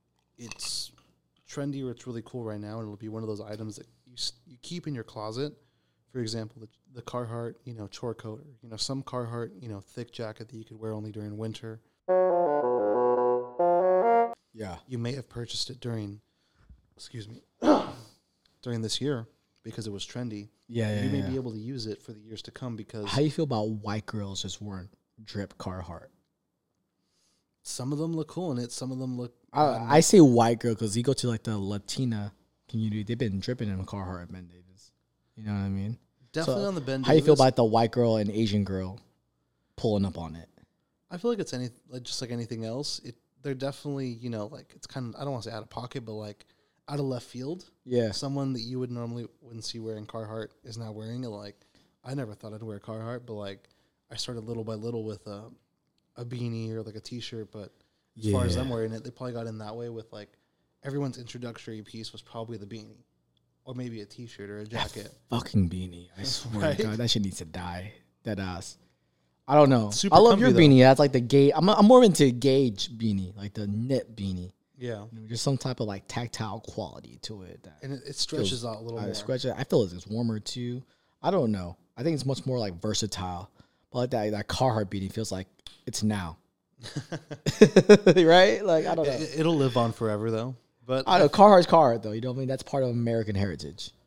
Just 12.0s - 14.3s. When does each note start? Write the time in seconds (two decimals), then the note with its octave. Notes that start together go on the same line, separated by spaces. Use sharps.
12.09 F#3
12.31 F3
12.46 D3
12.63 B2
12.79 G#2
12.95 B2
13.17 B2
13.59 F3
13.81 F#3
14.02 A#3